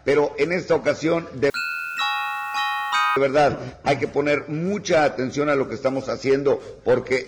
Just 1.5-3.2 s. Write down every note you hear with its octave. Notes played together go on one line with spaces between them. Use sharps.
F6 F#6 D#7 E7
G#5 C#6 E6 A#6 E7
G#5 C#6 E6 A#6 G7
B5 D#6 F6 G6 C#7 D#7